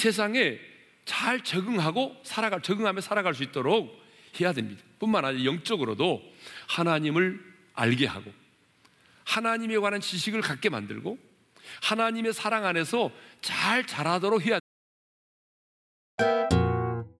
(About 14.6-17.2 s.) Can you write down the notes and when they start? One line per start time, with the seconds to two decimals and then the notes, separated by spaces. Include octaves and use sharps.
16.19 A#3 B3 E5 G5
16.51 F2 A#2 F#4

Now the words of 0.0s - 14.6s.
세상에 잘 적응하고 살아갈 적응하며 살아갈 수 있도록 해야 됩니다. 뿐만 아니라 영적으로도 하나님을 알게 하고 하나님에 관한 지식을 갖게 만들고 하나님의 사랑 안에서 잘 자라도록 해야